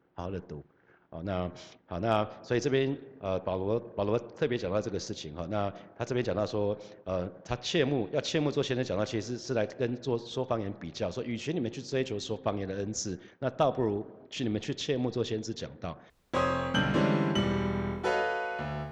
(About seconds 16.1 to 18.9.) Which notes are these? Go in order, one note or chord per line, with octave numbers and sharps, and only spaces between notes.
F1 C5 C#5 C6 D#6
B1 G2 D3 G6 F#7
D3 E3 G3 G#3 C4 C#4
E1 G3 F#7
F#4 A4 B4 C#5 D#5 F5
D2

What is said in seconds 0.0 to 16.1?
好好的读。好，那好，那所以这边呃，保罗保罗特别讲到这个事情哈。那他这边讲到说，呃，他切慕要切慕做先生讲到，其实是来跟做说方言比较，说与其你们去追求说方言的恩赐，那倒不如去你们去切慕做先知讲道。